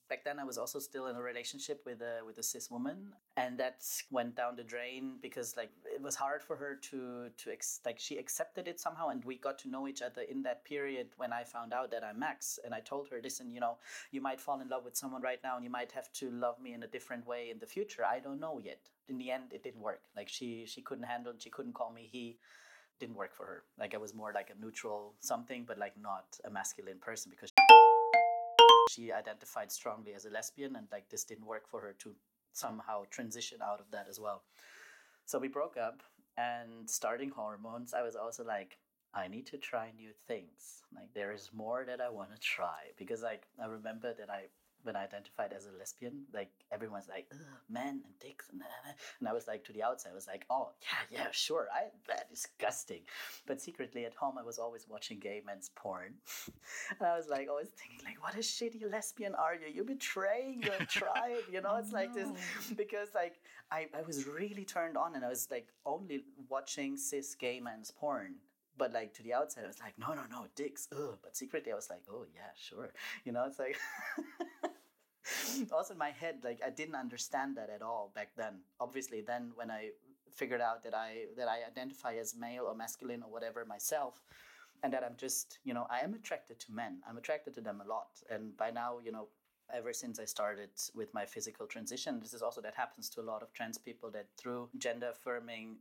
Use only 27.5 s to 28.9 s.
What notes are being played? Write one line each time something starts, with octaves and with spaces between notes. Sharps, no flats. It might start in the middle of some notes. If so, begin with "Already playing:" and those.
G5
A#4 A5
F5
A#4 A#5
C6